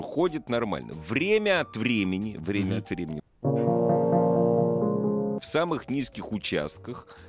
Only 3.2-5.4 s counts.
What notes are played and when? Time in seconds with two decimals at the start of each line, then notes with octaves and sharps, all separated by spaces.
3.44 A#2 C#3
3.67 F3
3.89 F3
4.12 F3
4.36 F3
4.58 F3
4.81 G#3
5.04 G#3